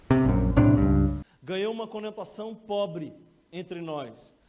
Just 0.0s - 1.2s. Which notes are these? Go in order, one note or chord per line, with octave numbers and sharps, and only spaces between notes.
C3
A#1 F#2
B1 A2 C3 D4
C#2 G2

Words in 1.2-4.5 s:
ganhou uma conotação pobre entre nós.